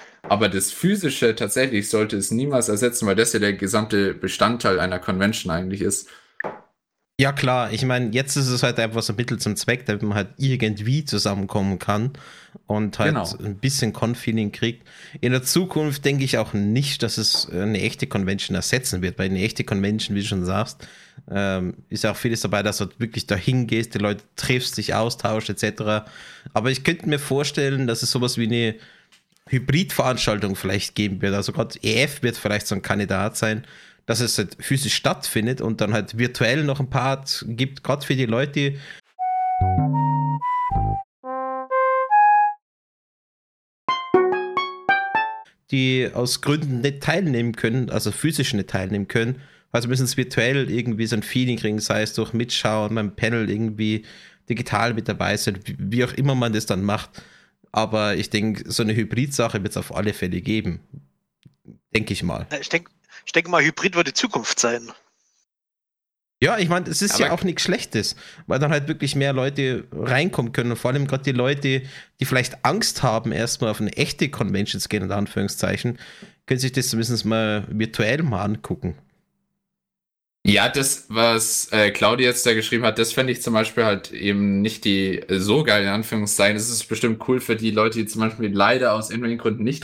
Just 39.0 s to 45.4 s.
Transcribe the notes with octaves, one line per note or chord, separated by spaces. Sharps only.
F#5
F#2
D3 C4
A#5
B5
D#1 G#1 G5
C4
C5
G#5
C6
F#4
G#5
C#6
G5
A5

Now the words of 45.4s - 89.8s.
die aus Gründen nicht teilnehmen können, also physisch nicht teilnehmen können. Also müssen es virtuell irgendwie so ein Feeling kriegen, sei es durch Mitschauen beim Panel irgendwie digital mit dabei sein, wie- wie auch immer man das dann macht. Aber ich denke, so eine Hybrid-Sache wird es auf alle Fälle geben. Denke ich mal. Ich denke ich denk mal, Hybrid wird die Zukunft sein. Ja, ich meine, es ist ja Aber- auch nichts Schlechtes, weil dann halt wirklich mehr Leute reinkommen können und vor allem gerade die Leute, die vielleicht Angst haben, erstmal auf eine echte Convention zu gehen, in Anführungszeichen, können sich das zumindest mal virtuell mal angucken. Ja, das, was äh, Claudia jetzt da geschrieben hat, das fände ich zum Beispiel halt eben nicht die äh, so geil in Anführungszeichen. Es ist bestimmt cool für die Leute, die zum Beispiel leider aus irgendwelchen Gründen nicht